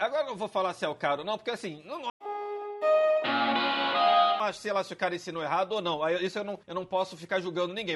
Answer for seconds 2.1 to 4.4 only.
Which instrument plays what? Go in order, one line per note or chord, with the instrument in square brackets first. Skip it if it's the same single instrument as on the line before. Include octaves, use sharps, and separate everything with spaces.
[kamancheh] G#4
D#5
[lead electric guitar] A#2 [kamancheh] C#4
[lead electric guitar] F4 B4
[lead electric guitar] G#4 D#5 [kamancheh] F5 G5